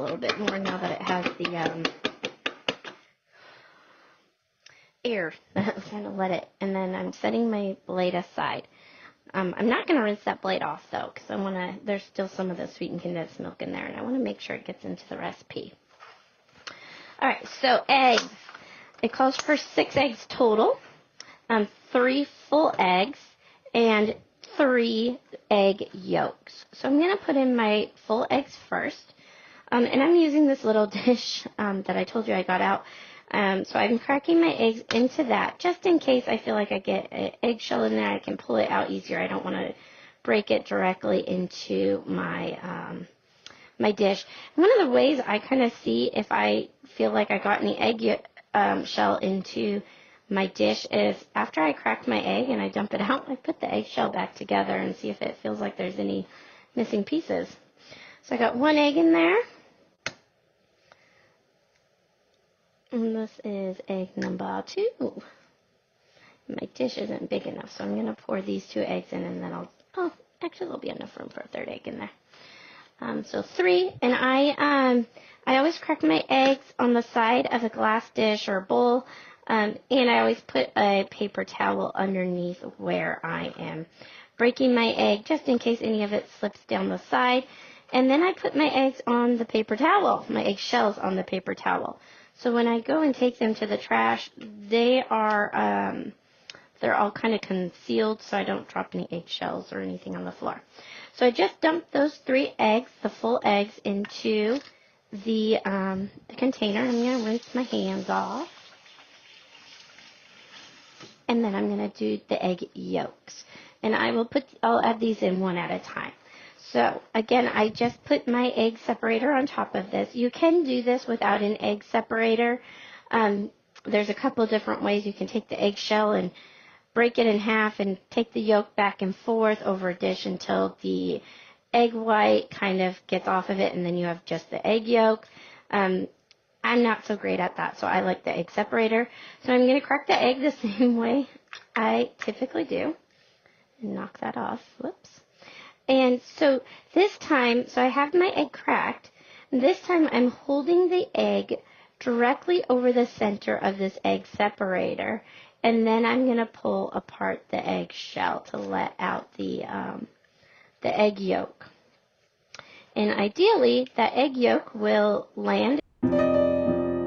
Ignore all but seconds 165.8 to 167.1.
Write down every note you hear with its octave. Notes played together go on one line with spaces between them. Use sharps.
F2 C3 F3
D5
D#5
D5
F2 C3 F3